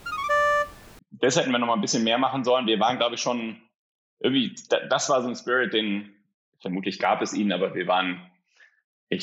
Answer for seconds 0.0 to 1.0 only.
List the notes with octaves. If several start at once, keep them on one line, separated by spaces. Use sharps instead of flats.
F6
D#6
C#6
D6
D5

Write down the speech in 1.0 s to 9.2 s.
Das hätten wir noch mal ein bisschen mehr machen sollen. Wir waren, glaube ich, schon irgendwie, das war so ein Spirit, den vermutlich gab es ihn, aber wir waren, ich